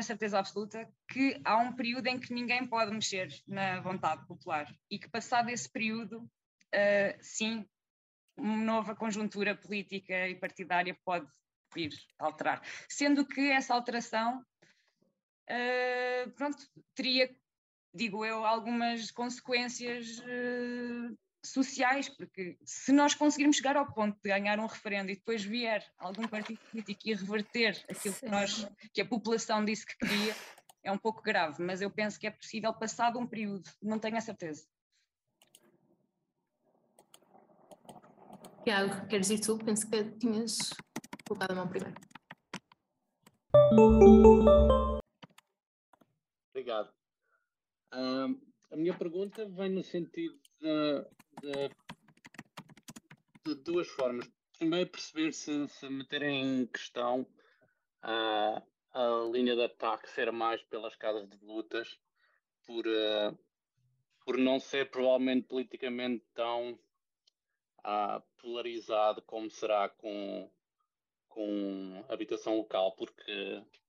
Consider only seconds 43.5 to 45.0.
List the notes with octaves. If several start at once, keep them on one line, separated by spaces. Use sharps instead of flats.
C3 D5
A3
A4
C2
G4
A3
C2 A4
A3
D5
C2
C5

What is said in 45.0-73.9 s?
Obrigado. A minha pergunta vem no sentido de, de, de duas formas. Primeiro, perceber se, se meter em questão uh, a linha de ataque ser mais pelas casas de lutas, por, uh, por não ser provavelmente politicamente tão uh, polarizado como será com, com habitação local, porque